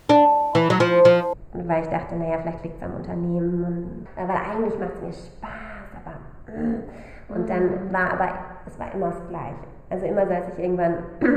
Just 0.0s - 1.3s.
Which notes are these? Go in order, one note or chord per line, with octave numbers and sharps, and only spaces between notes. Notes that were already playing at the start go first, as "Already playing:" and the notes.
D4
E3
F#3
F3
F3